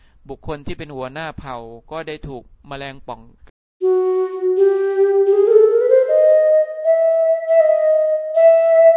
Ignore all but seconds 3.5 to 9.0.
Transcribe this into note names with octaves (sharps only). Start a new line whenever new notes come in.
F#4
G4
G4
G#4
A#4
A4
A#4
B4
C5
D#5
E5
E5
D#5
E5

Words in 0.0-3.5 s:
บุคคลที่เป็นหัวหน้าเผ่าก็ได้ถูกมแมลงป่อง